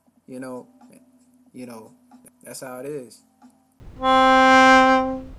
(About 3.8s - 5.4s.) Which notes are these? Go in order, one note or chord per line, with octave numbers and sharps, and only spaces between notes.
C4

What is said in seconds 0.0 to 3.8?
You know, you know, that's how it is.